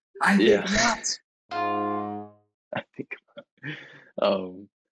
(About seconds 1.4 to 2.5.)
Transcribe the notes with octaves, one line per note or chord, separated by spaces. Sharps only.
G#2 F4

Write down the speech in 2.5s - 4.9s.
I think um